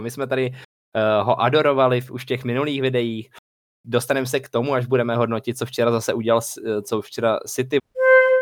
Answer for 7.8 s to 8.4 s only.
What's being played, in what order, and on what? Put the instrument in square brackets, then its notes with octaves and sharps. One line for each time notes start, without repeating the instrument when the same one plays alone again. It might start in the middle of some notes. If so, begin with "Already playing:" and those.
[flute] C5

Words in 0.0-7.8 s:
My jsme tady uh, ho adorovali v už těch minulých videích. Dostaneme se k tomu, až budeme hodnotit, co včera zase udělal, eh, co včera City